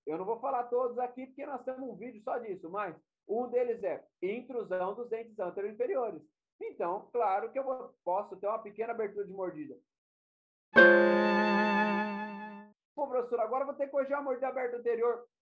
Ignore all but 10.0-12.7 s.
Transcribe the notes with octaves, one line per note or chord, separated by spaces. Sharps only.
G#3 F4 C5 C#5 A5